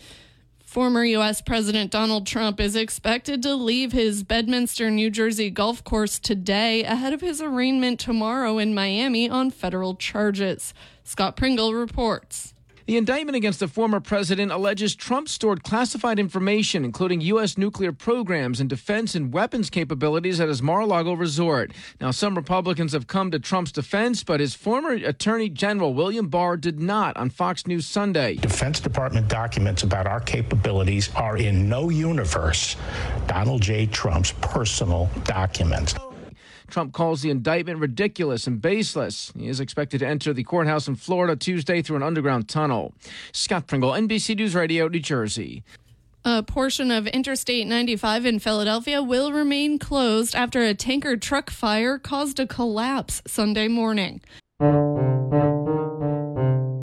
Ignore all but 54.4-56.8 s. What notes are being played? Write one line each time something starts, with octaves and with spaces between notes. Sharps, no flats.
D3
C3
D3
D#3
D3
C3